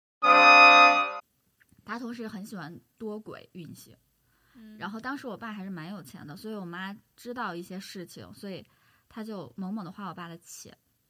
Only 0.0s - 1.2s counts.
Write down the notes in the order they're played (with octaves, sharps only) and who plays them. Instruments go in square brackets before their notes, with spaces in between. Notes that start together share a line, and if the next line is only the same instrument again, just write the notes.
[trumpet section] G3 C4 D4 F5 D#6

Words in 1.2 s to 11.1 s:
他同时很喜欢多轨运行。然后当时我爸还是蛮有钱的，所以我妈知道一些事情，所以她就猛猛的花我爸的钱，